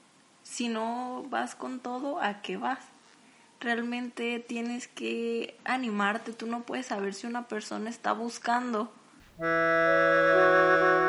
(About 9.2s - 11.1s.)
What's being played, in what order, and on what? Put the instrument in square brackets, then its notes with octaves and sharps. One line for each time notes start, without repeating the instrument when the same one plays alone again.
[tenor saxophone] E3 [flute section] E5
[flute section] C#5
F#4
F#4